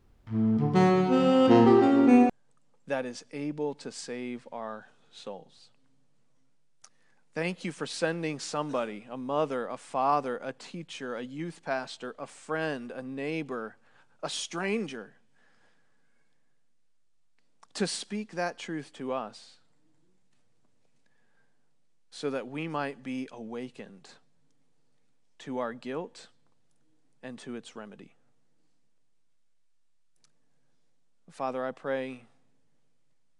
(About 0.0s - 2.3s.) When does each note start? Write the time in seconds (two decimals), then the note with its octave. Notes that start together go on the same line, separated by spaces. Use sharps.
0.30 A2
0.59 D3
0.74 F#3
1.09 C4
1.48 A#2
1.66 G4
1.81 C#4
2.07 B3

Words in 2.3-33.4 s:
that is able to save our souls. Thank you for sending somebody, a mother, a father, a teacher, a youth pastor, a friend, a neighbor, a stranger, to speak that truth to us so that we might be awakened to our guilt and to its remedy. Father, I pray